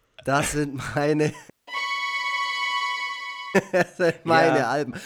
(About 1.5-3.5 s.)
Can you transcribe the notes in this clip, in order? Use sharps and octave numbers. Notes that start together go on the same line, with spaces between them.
B5 C#6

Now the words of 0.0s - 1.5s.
Das sind meine,